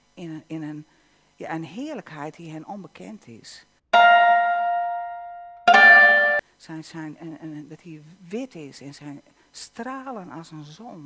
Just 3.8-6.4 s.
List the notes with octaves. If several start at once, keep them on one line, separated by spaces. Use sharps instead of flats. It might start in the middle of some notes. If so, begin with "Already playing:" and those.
F5 A#5
F5
D5 G5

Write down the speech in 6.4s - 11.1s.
Zijn, zijn, en, dat hij wit is en zijn stralen als een zon.